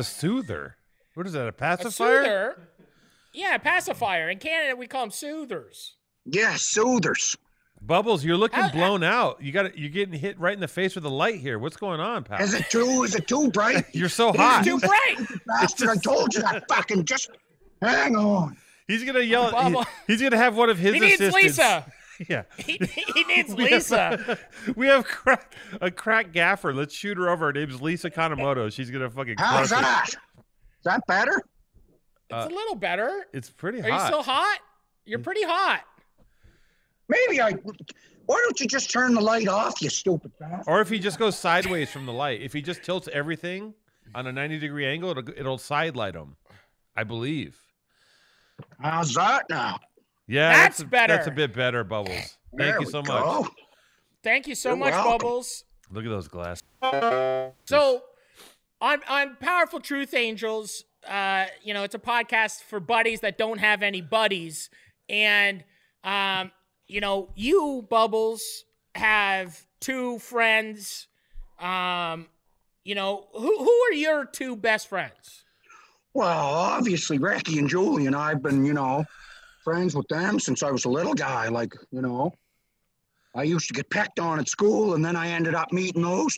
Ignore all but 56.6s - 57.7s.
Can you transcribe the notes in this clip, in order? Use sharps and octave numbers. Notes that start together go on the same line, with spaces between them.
C4
C#3
A#3
C3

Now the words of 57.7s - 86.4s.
So, on on Powerful Truth Angels, uh, you know, it's a podcast for buddies that don't have any buddies, and um, you know, you Bubbles have two friends. Um, you know, who who are your two best friends? Well, obviously, Ricky and Julie and I've been, you know, friends with them since I was a little guy. Like, you know, I used to get picked on at school, and then I ended up meeting those